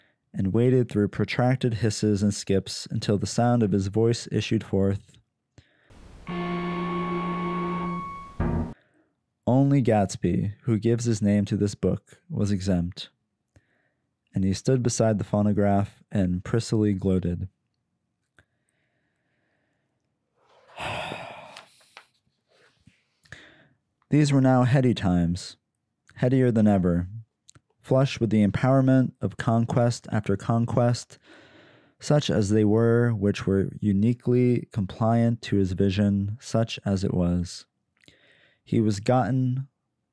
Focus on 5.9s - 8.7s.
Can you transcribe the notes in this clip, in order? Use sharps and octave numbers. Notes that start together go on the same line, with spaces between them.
B1 F3 F4 C#6
F1 E2 A#2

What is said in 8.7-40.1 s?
Only Gatsby, who gives his name to this book, was exempt, and he stood beside the phonograph and prissily gloated. These were now heady times, headier than ever, flush with the empowerment of conquest after conquest, such as they were, which were uniquely compliant to his vision, such as it was. He was gotten,